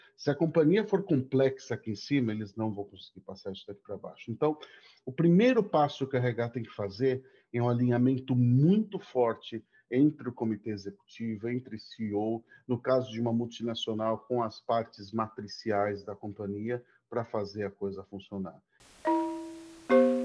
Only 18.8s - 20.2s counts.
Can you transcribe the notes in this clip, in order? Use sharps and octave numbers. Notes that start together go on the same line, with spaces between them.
E4 D#5
B3 G4 C5